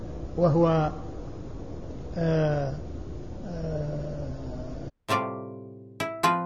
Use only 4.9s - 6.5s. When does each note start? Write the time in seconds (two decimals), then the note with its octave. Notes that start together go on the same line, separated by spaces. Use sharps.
5.09 A2 C3 G3 F4 D5
6.00 E4
6.23 F3 C4 F4 B4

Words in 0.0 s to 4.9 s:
وهو آه، آه،